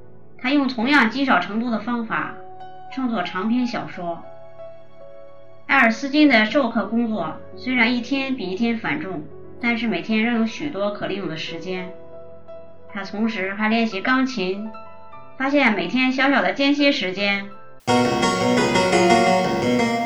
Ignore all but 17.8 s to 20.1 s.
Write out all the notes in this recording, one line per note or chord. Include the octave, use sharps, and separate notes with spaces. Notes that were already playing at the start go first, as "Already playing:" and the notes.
B2 F#4 A#4
C#2
F#3 A#4 C#5
B2
C#2 G#4 B4
F#3 F#4 A#4
F#3 F4 G#4
A#3 F#4 A#4
F#3
C#2
B2
A#3